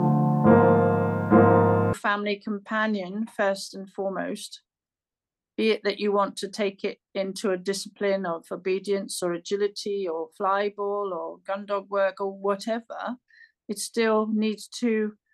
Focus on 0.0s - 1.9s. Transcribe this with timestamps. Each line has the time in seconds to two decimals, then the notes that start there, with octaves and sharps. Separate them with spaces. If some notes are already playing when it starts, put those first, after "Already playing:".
Already playing: D3 F3 A3
0.44 G#2 F3 A#3
1.31 G#2 F3 A#3